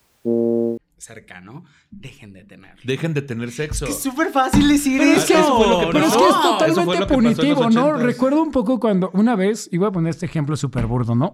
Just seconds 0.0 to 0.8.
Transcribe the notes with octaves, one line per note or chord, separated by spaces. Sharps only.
A#2